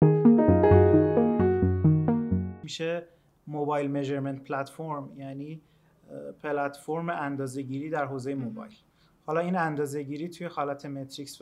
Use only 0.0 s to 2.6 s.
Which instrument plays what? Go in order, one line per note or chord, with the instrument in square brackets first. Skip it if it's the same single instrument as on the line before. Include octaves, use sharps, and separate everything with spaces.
[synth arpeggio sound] D#3 [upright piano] G#4
[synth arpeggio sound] A#3
[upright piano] D#4
[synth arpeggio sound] F#2 [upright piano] F4
[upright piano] G#4
[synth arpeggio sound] F#2 [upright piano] F#4
[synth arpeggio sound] D#3
A#3
[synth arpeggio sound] F#2 [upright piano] F#4
[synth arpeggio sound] F#2
D#3
A#3
F#2